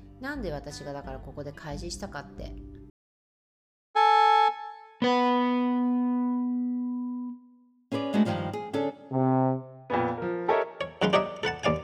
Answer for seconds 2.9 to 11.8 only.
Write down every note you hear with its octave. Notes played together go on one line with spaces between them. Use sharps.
A4 G#5
B3 B4
C#4 G#4 B4 C5 D5
G#3 A3 B3 D4 F#4 G#4
G2 B2 D#3 F3 G3
G#4
D3 C#4 D4 G#4 A4
C3
F2 A#2 B3
F3 A#4
G4 A4 A#4 C#5 D#5 E5
C#5
F#2 D#3 G#3 B4 F5 C6
D4 G4 A#4 C#5 D#5 E5
A4 B4 F#5 A5
D#2 D5 F5 G#5